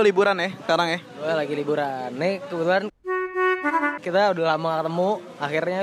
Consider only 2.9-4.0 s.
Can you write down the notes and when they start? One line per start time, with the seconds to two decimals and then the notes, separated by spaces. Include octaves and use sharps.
3.05 F#4
3.34 F#4
3.63 D4
3.72 E4
3.81 D4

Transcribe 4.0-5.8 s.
kita udah lama ketemu. Akhirnya